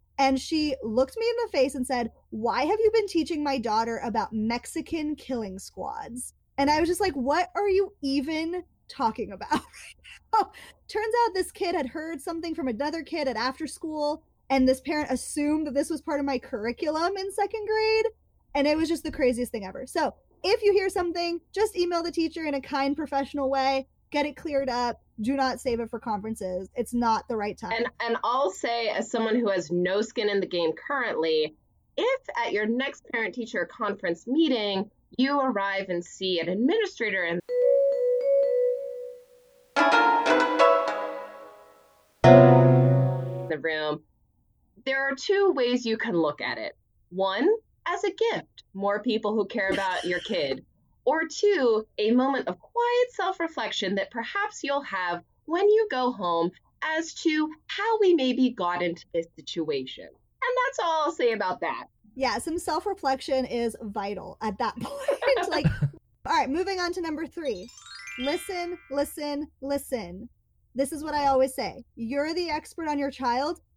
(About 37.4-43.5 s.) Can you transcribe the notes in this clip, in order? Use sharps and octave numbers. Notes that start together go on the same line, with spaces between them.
B4
C#5
B4
C#5
B4
C#4 D4 E4 G#4
D3 A#3 F4 A#4
C3 D#3 E3 B4
B4
B4 C#5 E5
G#3
C3 F#3 B3 F4 C5 E5